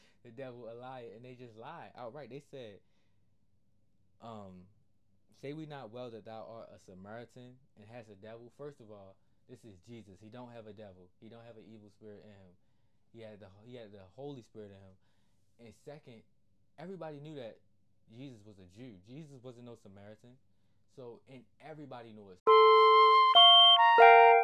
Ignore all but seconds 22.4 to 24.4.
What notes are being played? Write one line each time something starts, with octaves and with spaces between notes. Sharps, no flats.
A4 C6
F5 C#6 G7
A#5
A#4 F5 G5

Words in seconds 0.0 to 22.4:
the devil, a liar, and they just lie outright. They said, um, say we not well that thou art a Samaritan and has a devil. First of all, this is Jesus. He don't have a devil. He don't have an evil spirit in him. He had the he had the Holy Spirit in him. And second, everybody knew that Jesus was a Jew. Jesus wasn't no Samaritan. So and everybody knew it.